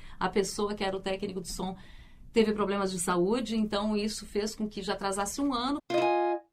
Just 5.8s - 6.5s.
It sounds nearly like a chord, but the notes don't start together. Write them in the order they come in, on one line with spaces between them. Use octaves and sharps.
F4 D#5 E4 G#5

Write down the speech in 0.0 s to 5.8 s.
a pessoa que era o técnico de som teve problemas de saúde, então isso fez com que já atrasasse um ano.